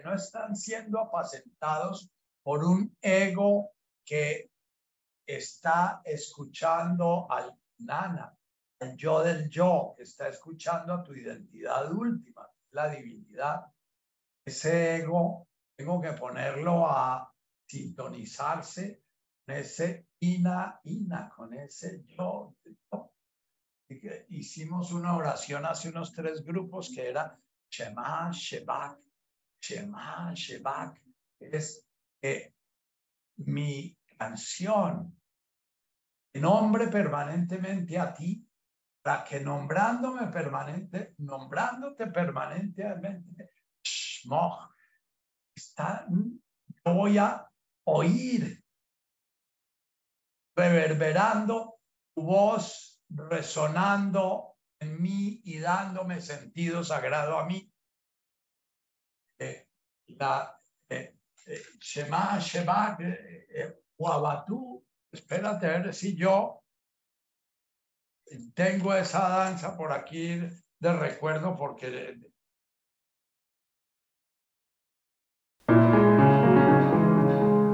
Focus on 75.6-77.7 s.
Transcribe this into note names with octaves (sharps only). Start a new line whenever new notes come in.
A#2 E4
G#3
C#3
F#3 A#3
C#4
C#3 D#4
E3 G#3
C#3
G#3